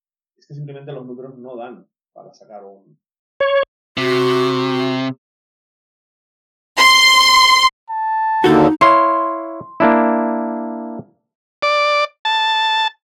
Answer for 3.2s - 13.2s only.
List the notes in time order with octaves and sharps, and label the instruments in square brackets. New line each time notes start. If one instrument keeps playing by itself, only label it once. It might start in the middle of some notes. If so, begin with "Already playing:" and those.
[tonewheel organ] C#5
[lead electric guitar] C3 [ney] F#4
[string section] C6
[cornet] A5
[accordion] D#2 D3 [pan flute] D#4 [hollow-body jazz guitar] F#4 A4
[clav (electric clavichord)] E4 C#5 F5 [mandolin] C6
[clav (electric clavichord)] A#3 D4 E4
[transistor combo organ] D5
A5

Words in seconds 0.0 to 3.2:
es que simplemente los números no dan para sacar un,